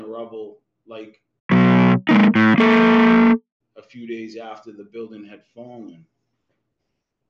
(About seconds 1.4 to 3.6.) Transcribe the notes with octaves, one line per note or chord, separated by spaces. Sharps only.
B2 F#3
G#3 A#3 D#4
A2
A#3 A4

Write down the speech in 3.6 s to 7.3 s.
a few days after the building had fallen.